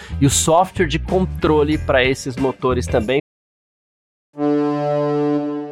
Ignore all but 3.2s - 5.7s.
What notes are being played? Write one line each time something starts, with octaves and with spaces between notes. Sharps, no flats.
D3